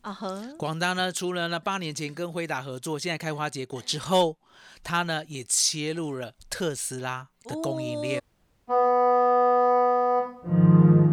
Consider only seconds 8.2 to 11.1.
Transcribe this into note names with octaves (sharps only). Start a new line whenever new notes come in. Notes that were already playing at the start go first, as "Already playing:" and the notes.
B3
G#2 D#3 F3